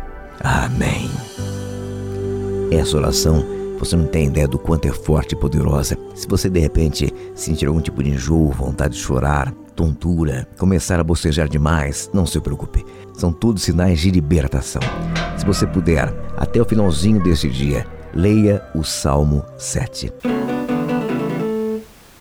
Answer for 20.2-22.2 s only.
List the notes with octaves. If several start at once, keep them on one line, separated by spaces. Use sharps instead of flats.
B3
C#2 B2 A3 C#4
B3 D4
E2 D3 B3 D4
B3 D4
A3
E2 C#3 E3 G3 B3
A3
G3 B3
A3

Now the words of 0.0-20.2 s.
Amém. Essa oração, você não tem ideia do quanto é forte e poderosa. Se você de repente sentir algum tipo de enjoo, vontade de chorar, tontura, começar a bocejar demais, não se preocupe. São todos sinais de libertação. Se você puder, até o finalzinho deste dia, leia o Salmo 7.